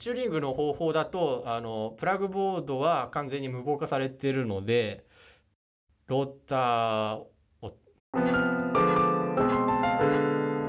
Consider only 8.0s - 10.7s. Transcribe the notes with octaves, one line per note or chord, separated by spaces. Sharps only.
C3 F3 B3
F6
D3 F3 G#3 B3 D6
D6
B2 G#3 C4 E6
C6
A5
F5
D3 G#3 B3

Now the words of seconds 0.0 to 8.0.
チューリングの方法だと、あの、プラグボードは完全に無効化されているので、ローターを